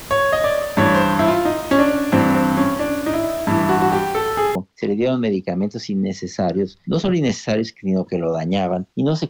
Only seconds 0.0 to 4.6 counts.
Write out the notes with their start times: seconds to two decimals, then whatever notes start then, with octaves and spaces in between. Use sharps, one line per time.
0.11 C#5
0.32 D#5
0.44 D5
0.77 G2 E3 C#5
0.95 C5
1.19 E4
1.28 F4
1.45 D#4
1.71 C#4
1.79 D4
2.12 G2 E3 C4
2.34 C4
2.57 C#4
2.79 D4
3.06 D#4
3.14 E4
3.47 G2 E3 E4
3.69 F#4
3.81 F#4
3.92 G4
4.15 A4
4.37 G#4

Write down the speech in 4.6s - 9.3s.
se le dieron medicamentos innecesarios, no solo innecesarios, sino que lo dañaban, y no se